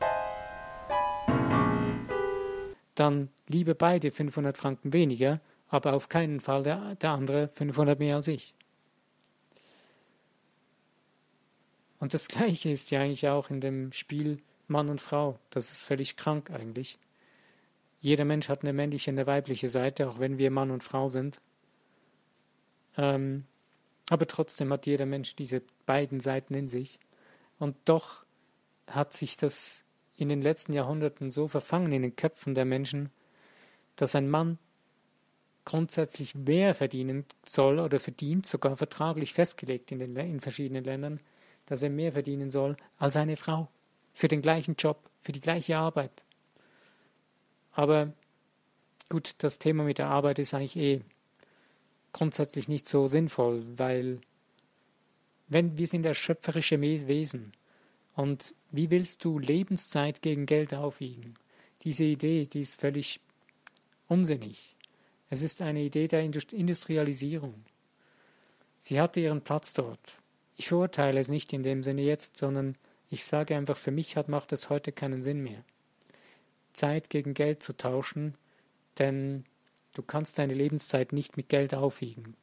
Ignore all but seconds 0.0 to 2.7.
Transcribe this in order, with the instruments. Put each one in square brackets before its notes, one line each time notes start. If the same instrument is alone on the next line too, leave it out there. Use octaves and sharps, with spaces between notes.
[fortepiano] C5 D#5 E5 F#5 G#5 A5
D5 G#5 B5
B1 F#2 A2 C#3 C4 A#4
A#1 E2 C#3 G#3 C#6 D6
G4 G#4 B4